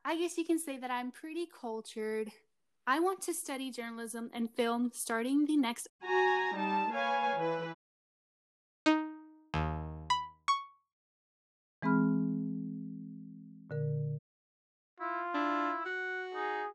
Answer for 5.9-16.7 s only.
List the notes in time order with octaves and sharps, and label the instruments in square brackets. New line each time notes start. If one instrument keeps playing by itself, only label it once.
[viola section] F#4 G#5 A#5
G3 D#4 A5
A#3 B4 C#5 F5 G#5
E3 B4
[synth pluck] D#4
D#2
B5
C#6
[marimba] E3 G#3 C4 G#4 B5 F6
A#2 D3 A#4
[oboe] E4 [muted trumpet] F4
[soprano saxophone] D4 [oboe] E4
[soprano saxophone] F#4 [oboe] F#5
[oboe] D#4 [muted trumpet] G#4